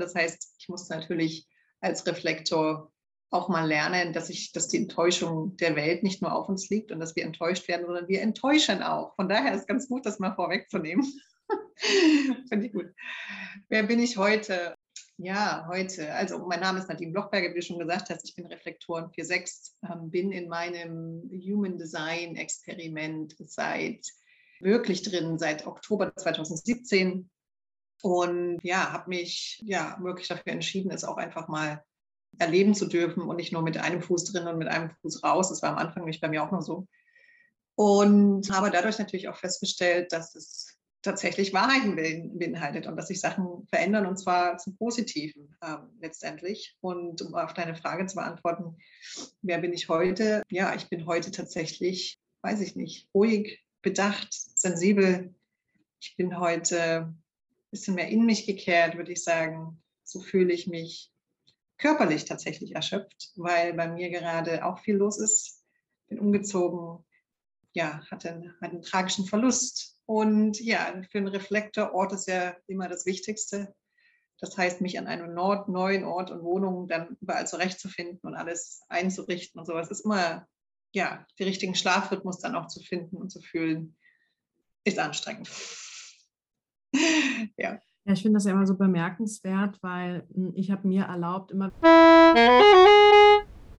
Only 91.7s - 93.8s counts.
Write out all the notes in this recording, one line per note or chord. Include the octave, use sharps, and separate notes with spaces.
E4
A#3
B3
G#4
F#4
G#4
G#4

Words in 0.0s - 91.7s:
Das heißt, ich muss natürlich als Reflektor auch mal lernen, dass ich, dass die Enttäuschung der Welt nicht nur auf uns liegt und dass wir enttäuscht werden, sondern wir enttäuschen auch. Von daher ist ganz gut, das mal vorwegzunehmen. Finde ich gut. Wer bin ich heute? Ja, heute. Also mein Name ist Nadine Blochberger, wie du schon gesagt hast. Ich bin Reflektoren 4.6, ähm, bin in meinem Human Design Experiment seit wirklich drin, seit Oktober 2017 und ja, habe mich ja wirklich dafür entschieden, es auch einfach mal erleben zu dürfen und nicht nur mit einem Fuß drin und mit einem Fuß raus. Das war am Anfang nicht bei mir auch nur so. Und habe dadurch natürlich auch festgestellt, dass es tatsächlich Wahrheiten beinhaltet und dass sich Sachen verändern und zwar zum Positiven äh, letztendlich. Und um auf deine Frage zu beantworten, wer bin ich heute? Ja, ich bin heute tatsächlich, weiß ich nicht, ruhig, bedacht, sensibel. Ich bin heute bisschen mehr in mich gekehrt, würde ich sagen. So fühle ich mich körperlich tatsächlich erschöpft, weil bei mir gerade auch viel los ist. Bin umgezogen, ja, hatte einen, einen tragischen Verlust. Und ja, für einen Reflektor, Ort ist ja immer das Wichtigste. Das heißt, mich an einem Nord, neuen Ort und Wohnung dann überall zurechtzufinden und alles einzurichten und sowas ist immer, ja, die richtigen Schlafrhythmus dann auch zu finden und zu fühlen, ist anstrengend. ja. Ja, ich finde das ja immer so bemerkenswert, weil hm, ich habe mir erlaubt, immer